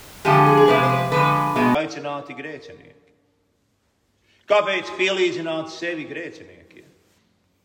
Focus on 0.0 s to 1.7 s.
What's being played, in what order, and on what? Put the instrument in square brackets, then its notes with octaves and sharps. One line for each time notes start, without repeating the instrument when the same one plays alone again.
[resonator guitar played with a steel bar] D3 F3 G#3 G4
G#4
G#4
C3 F3 G#3 B4
C5
B4
D3 F3 G#3 B4
B2 G#3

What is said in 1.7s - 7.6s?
aicināti grēcinieki? Kāpēc pielīdzināt sevi grēciniekiem?